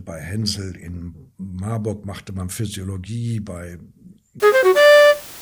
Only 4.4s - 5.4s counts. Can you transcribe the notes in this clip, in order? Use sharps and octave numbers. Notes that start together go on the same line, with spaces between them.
G#4
C5
F#4
D5